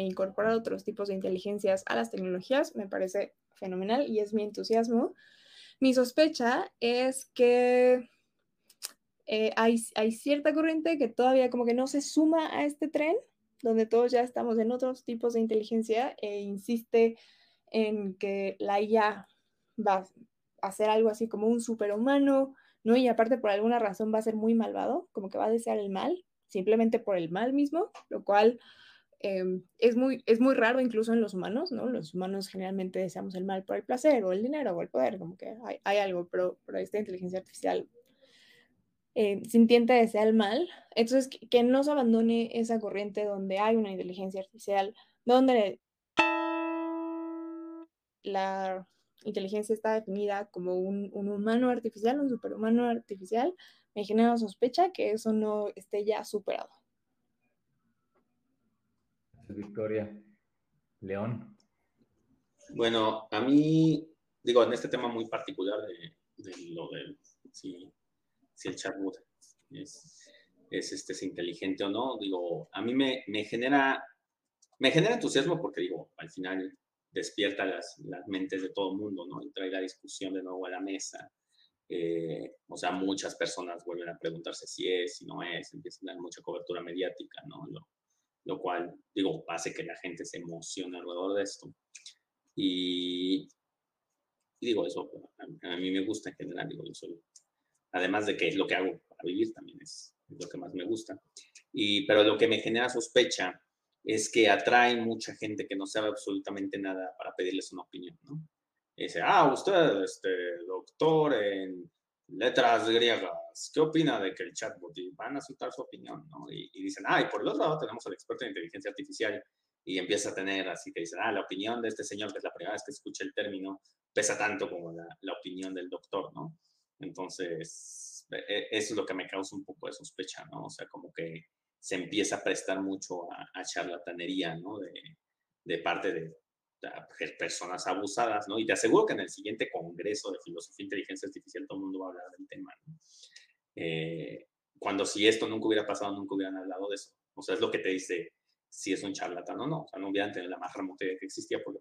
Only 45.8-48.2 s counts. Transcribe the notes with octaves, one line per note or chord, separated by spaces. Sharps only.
E4 D#5 A5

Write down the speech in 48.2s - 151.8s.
la inteligencia está definida como un, un humano artificial, un superhumano artificial, me genera sospecha que eso no esté ya superado. Victoria. León. Bueno, a mí, digo, en este tema muy particular de, de lo del si, si el chatbot es es, este, es inteligente o no. Digo, a mí me, me, genera, me genera entusiasmo porque, digo, al final despierta las, las mentes de todo el mundo, ¿no? Y trae la discusión de nuevo a la mesa. Eh, o sea, muchas personas vuelven a preguntarse si es, si no es, empiezan a dar mucha cobertura mediática, ¿no? Lo, lo cual, digo, hace que la gente se emocione alrededor de esto. Y, y digo, eso a, a, mí me gusta en general, digo, yo soy, además de que es lo que hago para vivir, también es lo que más me gusta. Y, pero lo que me genera sospecha es que atrae mucha gente que no sabe absolutamente nada para pedirles una opinión, ¿no? Y dice, ah, usted, este, doctor en letras griegas, ¿qué opina de que el chatbot? Y van a soltar su opinión, ¿no? Y, y, dicen, ah, y por el otro lado tenemos al experto en inteligencia artificial y empieza a tener así que dicen, ah, la opinión de este señor, que es la primera vez que escucha el término, pesa tanto como la, la opinión del doctor, ¿no? Entonces, e, eso es lo que me causa un poco de sospecha, ¿no? O sea, como que se empieza a prestar mucho a, a charlatanería, ¿no? De, de parte de, de, personas abusadas, ¿no? Y te aseguro que en el siguiente congreso de filosofía e inteligencia artificial todo el mundo va a hablar del tema, ¿no? Eh, cuando si esto nunca hubiera pasado, nunca hubieran hablado de eso. O sea, es lo que te dice si es un charlatán o no. O sea, no hubieran tenido la más remota idea que existía porque